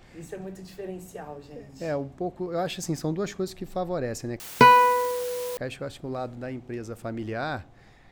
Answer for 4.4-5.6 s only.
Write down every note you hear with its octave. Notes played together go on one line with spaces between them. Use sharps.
B4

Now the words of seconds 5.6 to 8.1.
Eu acho que o lado da empresa familiar,